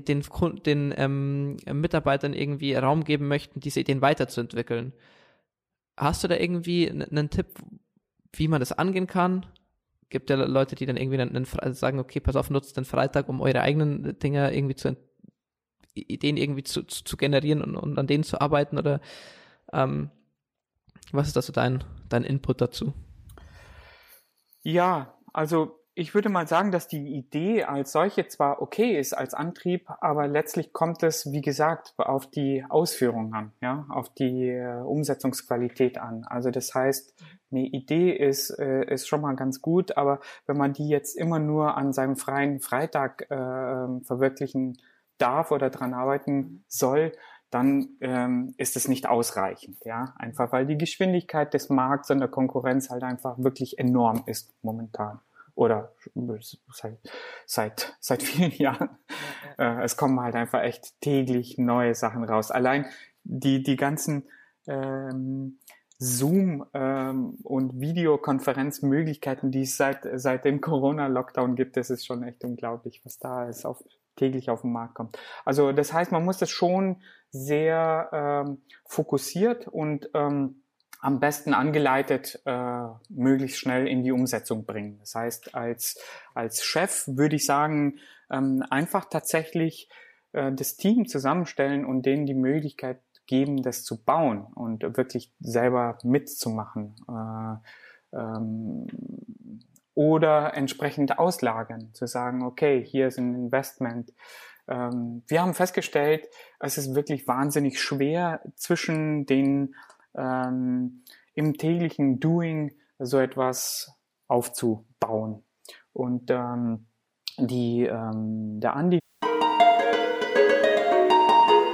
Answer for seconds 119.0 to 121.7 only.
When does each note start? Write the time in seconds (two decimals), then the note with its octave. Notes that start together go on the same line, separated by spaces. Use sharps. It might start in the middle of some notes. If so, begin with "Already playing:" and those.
119.22 D#4 A#4 B5
119.41 A#5
119.60 F5
119.79 D#4 A#4 C#5
119.93 B4
120.21 B4
120.35 D#4 G#4 B4 C#5
120.49 C#5
120.63 D#5
120.77 F5
120.91 D#4 F#4
121.10 A#5
121.29 A#5
121.48 F4 G#4 B4 A#5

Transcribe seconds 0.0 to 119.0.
den, den ähm, Mitarbeitern irgendwie Raum geben möchten, diese Ideen weiterzuentwickeln. Hast du da irgendwie einen Tipp, wie man das angehen kann? Gibt ja Leute, die dann irgendwie einen, einen, sagen, okay, pass auf, nutzt den Freitag, um eure eigenen Dinge irgendwie zu, Ideen irgendwie zu, zu, zu generieren und, und an denen zu arbeiten oder ähm, was ist da so dein, dein Input dazu? Ja, also ich würde mal sagen, dass die Idee als solche zwar okay ist als Antrieb, aber letztlich kommt es, wie gesagt, auf die Ausführung an, ja, auf die äh, Umsetzungsqualität an. Also das heißt, eine Idee ist, äh, ist schon mal ganz gut, aber wenn man die jetzt immer nur an seinem freien Freitag äh, verwirklichen darf oder dran arbeiten soll, dann ähm, ist es nicht ausreichend, ja, einfach weil die Geschwindigkeit des Markts und der Konkurrenz halt einfach wirklich enorm ist momentan oder seit seit, seit vielen Jahren. Äh, es kommen halt einfach echt täglich neue Sachen raus. Allein die die ganzen ähm, Zoom ähm, und Videokonferenzmöglichkeiten, die es seit seit dem Corona-Lockdown gibt, das ist schon echt unglaublich, was da ist auf täglich auf den Markt kommt. Also das heißt, man muss das schon sehr ähm, fokussiert und ähm, am besten angeleitet äh, möglichst schnell in die Umsetzung bringen. Das heißt, als, als Chef würde ich sagen, ähm, einfach tatsächlich äh, das Team zusammenstellen und denen die Möglichkeit geben, das zu bauen und wirklich selber mitzumachen. Äh, ähm, oder entsprechend auslagern, zu sagen, okay, hier ist ein Investment. Ähm, wir haben festgestellt, es ist wirklich wahnsinnig schwer zwischen den ähm, im täglichen Doing so etwas aufzubauen. Und ähm, die, ähm, der Andy,